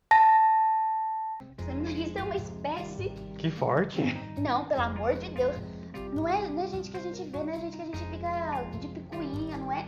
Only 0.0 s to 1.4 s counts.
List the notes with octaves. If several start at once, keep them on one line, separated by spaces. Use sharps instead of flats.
A5 A#6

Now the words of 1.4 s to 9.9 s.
Seminarista é uma espécie. Que forte. Não, pelo amor de Deus. Não é, não é gente que a gente vê, não é gente que a gente fica de picuinha, não é?